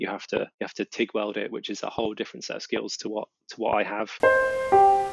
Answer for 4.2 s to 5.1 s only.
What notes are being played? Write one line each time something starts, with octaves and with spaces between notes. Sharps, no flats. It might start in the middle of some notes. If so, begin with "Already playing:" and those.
C5
G4